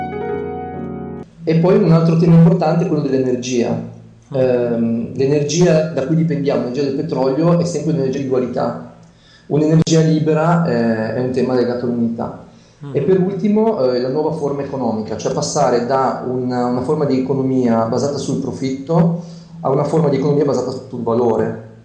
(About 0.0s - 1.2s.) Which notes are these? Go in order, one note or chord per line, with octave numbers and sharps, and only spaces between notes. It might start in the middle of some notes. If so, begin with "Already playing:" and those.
Already playing: F2 D3 F#3 A#3 F#5
G#4
A#4
F2 G#4
D3 F#3 A#3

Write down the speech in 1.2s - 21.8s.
E poi un altro tema importante è quello dell'energia. Eh, l'energia da cui dipendiamo, l'energia del petrolio, è sempre un'energia di dualità. Un'energia libera eh, è un tema legato all'unità. E per ultimo eh, la nuova forma economica, cioè passare da una, una, forma di economia basata sul profitto a una forma di economia basata sul valore.